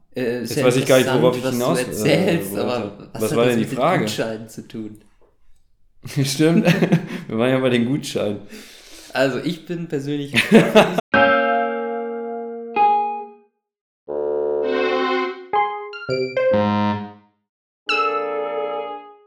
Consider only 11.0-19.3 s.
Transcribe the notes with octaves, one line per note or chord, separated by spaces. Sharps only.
A#3 C#4 F5 E6 G6
G#4
D2
C4 F#4 C5
G#4 C6
F6
C3 D7
C5
G#2
F2 A#3 D4 G#4 A4 E6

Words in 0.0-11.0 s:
äh, jetzt weiß ich gar nicht, worauf ich hinaus erzählst, äh, aber was, was war denn die Frage? Gutschein zu tun? Stimmt, wir machen ja mal den Gutschein. Also ich bin persönlich,